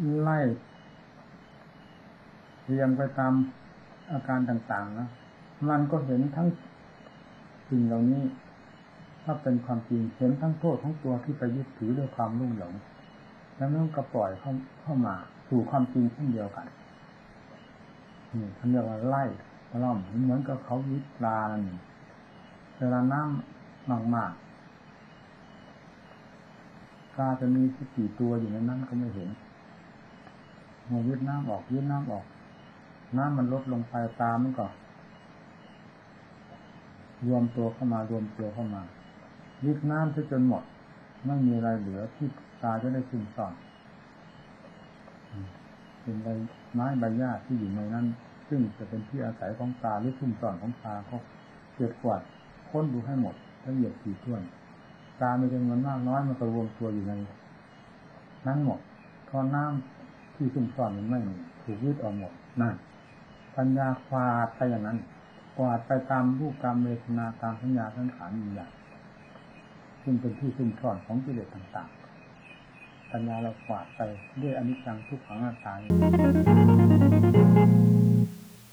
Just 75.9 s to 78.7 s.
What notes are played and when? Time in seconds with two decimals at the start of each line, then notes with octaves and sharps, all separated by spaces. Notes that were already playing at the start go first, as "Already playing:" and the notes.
Already playing: F2 F3 G#3
76.02 D#4
76.13 F4
76.19 D#4
76.24 C#4
76.35 D#4
76.46 G#2 F3 A#3 G#4
76.57 G#4
76.68 A#4
76.79 F4
76.90 D#4
77.01 C#4
77.12 D#4
77.23 F4
77.34 A#2 F3 G#3 G#4
77.56 G#4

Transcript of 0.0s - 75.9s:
ไล่เรียงไปตามอาการต่างๆนะมันก็เห็นทั้งสิ่งเหล่านี้ถ้าเป็นความจริงเห็นทั้งโทษทั้งตัวที่ไปยึดถือด้วยความรุ่งหลงแล้วมันก็ปล่อยเข้าเข้ามาสู่ความจริงเช่นเดียวกันนี่ท่านเรียกว่าไล่ตล่อมเหมือนกับเขายึดปลานั่นเวลาน้ำมากมากปลาจะมีสักกี่ตัวอยู่ในนั้นก็ไม่เห็นหัวยึดน้ำออกยึดน้ำออกน้ำมันลดลงไปตามันก็รวมตัวเข้ามารวมตัวเข้ามายึดน้ำจนหมดไม่มีอะไรเหลือที่ตาจะได้ซึมซ่อนเป็นใบไม้ใบหญ้าที่อยู่ในนั้นซึ่งจะเป็นที่อาศัยของตาหรือซุ่มซ่อนของตาเขาเกิดกวาดค้นดูให้หมดละเอียดถี่ถ้วนตาไมีจำนวนมากน้อยมันก็รวมตัวอยู่ในนั้นหมดพอน้ำที่ซุ่มซ่อนมันไม่มีถูกยึดออกหมดนั่นปัญญาควาดไปอย่างนั้นกวาดไปตามรูปตามเวทนาตามสัญญาสังขารมีอย่างซึ่งเป็นที่ซุ่มซ่อนของกิเลสต่างๆปัญญาเรากวาดไปด้วยอนิจจังทุกขังหน้าตา